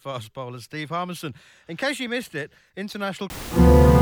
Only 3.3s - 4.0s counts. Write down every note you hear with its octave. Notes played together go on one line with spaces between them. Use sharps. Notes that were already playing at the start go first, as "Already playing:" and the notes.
D2 C3 F3 B3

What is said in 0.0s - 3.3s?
fast bowler Steve Harmison. In case you missed it, international